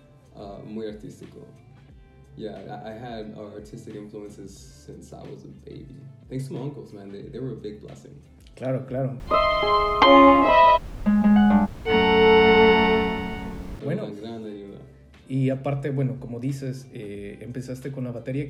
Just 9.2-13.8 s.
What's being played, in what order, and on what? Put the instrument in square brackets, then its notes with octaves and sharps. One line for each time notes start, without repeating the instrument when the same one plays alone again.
[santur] D#5 E5 [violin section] C6
[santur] G#4
[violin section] C#4 F4 [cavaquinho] C6
[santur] C5 B5 [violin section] D#5 E5
[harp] G#3
G#3
F#5
G2
[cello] F#2 A3 [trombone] A4 [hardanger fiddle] F#5 A#5